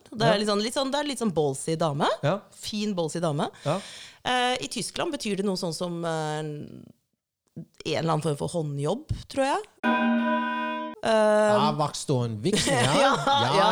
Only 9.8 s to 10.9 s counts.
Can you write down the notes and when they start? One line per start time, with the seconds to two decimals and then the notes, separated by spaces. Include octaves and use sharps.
9.84 A#3 D#4 B4 G5
10.18 D#4